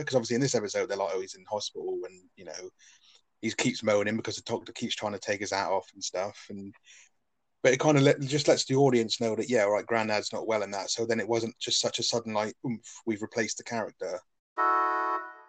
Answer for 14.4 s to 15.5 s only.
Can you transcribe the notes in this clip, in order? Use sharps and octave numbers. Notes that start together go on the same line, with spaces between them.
E4 F#4 A4 D#5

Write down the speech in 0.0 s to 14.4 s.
Because obviously in this episode they're like, oh, he's in hospital, and you know, he keeps moaning because the doctor keeps trying to take his hat off and stuff, and but it kind of let, just lets the audience know that yeah, all right, Grandad's not well in that. So then it wasn't just such a sudden like, oomph, we've replaced the character.